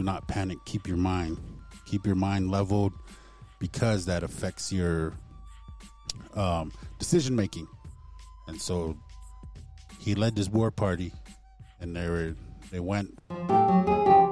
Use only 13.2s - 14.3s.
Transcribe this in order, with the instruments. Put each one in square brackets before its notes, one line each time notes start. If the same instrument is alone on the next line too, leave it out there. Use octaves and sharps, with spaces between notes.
[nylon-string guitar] F3
A2 G4
F#3
D#2 G#4
C#3 F3 G4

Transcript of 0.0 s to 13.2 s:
not panic. Keep your mind, keep your mind leveled, because that affects your um, decision making. And so he led this war party, and they were they went